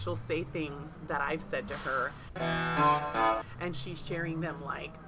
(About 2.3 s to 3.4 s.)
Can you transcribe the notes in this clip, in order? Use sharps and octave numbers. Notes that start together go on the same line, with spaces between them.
F#3
B2 E3
D3
A2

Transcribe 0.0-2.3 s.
she'll say things that I've said to her,